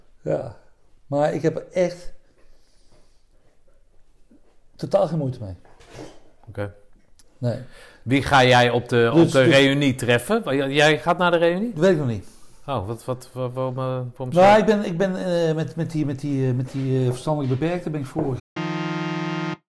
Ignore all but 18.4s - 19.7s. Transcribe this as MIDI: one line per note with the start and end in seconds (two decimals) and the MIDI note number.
18.56 19.53 51
18.56 19.53 53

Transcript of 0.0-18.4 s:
ja. Maar ik heb er echt totaal geen moeite mee. oké. Nee, Wie ga jij op de, op Dus- de dus- reunie treffen? Jij- gaat naar de reunie? dat weet ik nog niet. Oh, wat, wat, wat, waarom, waarom Nou, ik ben, ik ben eh, met, met die, met die, eh, met die eh, verstandelijk beperkte ben ik vorig